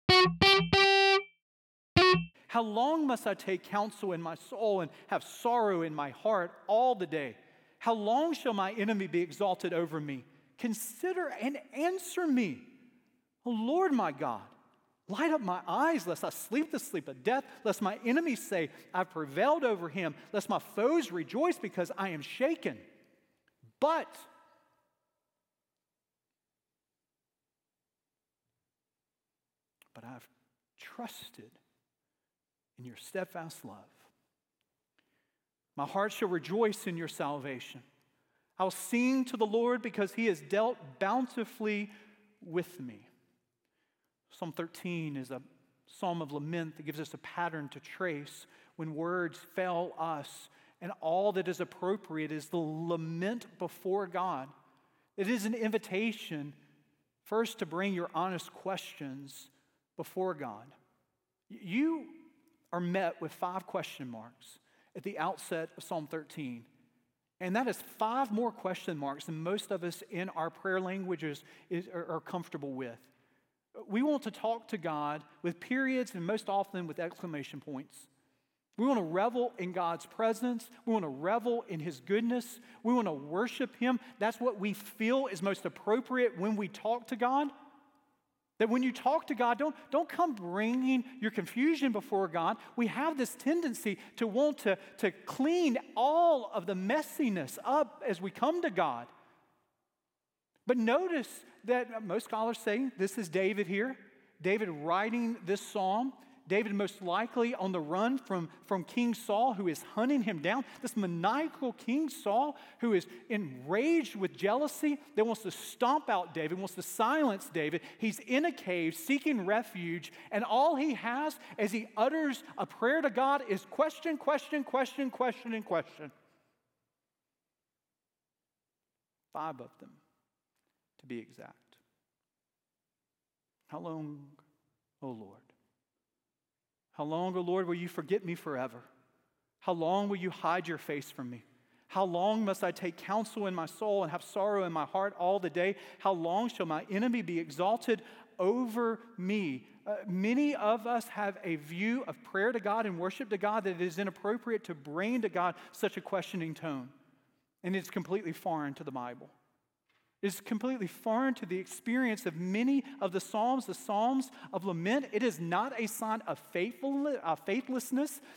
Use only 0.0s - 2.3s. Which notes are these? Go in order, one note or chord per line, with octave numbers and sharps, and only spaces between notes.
F#4
G4
G4
F4
F#4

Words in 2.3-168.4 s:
How long must I take counsel in my soul and have sorrow in my heart all the day? How long shall my enemy be exalted over me? Consider and answer me. O Lord my God, light up my eyes, lest I sleep the sleep of death, lest my enemies say, I've prevailed over him, lest my foes rejoice because I am shaken. But but I've trusted in your steadfast love. My heart shall rejoice in your salvation. I'll sing to the Lord because he has dealt bountifully with me. Psalm 13 is a psalm of lament that gives us a pattern to trace when words fail us, and all that is appropriate is the lament before God. It is an invitation, first, to bring your honest questions before God. You are met with five question marks at the outset of Psalm 13. And that is five more question marks than most of us in our prayer languages is, are, are comfortable with. We want to talk to God with periods and most often with exclamation points. We want to revel in God's presence. We want to revel in His goodness. We want to worship Him. That's what we feel is most appropriate when we talk to God. That when you talk to God, don't, don't come bringing your confusion before God. We have this tendency to want to, to clean all of the messiness up as we come to God. But notice that most scholars say this is David here. David writing this psalm. David, most likely on the run from, from King Saul, who is hunting him down. This maniacal King Saul, who is enraged with jealousy, that wants to stomp out David, wants to silence David. He's in a cave seeking refuge, and all he has as he utters a prayer to God is question, question, question, question, and question. Five of them, to be exact. How long, O oh Lord? How long, O oh Lord, will you forget me forever? How long will you hide your face from me? How long must I take counsel in my soul and have sorrow in my heart all the day? How long shall my enemy be exalted over me? Uh, many of us have a view of prayer to God and worship to God that it is inappropriate to bring to God such a questioning tone, and it's completely foreign to the Bible is completely foreign to the experience of many of the Psalms, the Psalms of lament. It is not a sign of uh, faithlessness